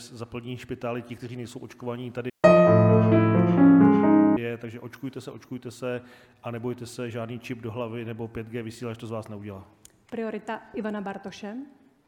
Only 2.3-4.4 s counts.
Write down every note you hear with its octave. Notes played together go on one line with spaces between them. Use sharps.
F3 D#5
A2
A3
E4
F3
C#4
G#3
D#4